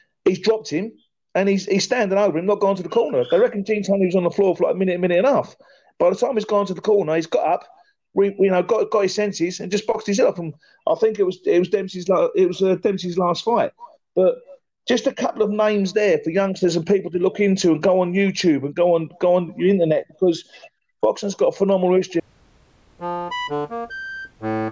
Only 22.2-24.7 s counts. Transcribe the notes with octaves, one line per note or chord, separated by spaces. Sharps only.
F3
B5
D3
A#3
G6
A2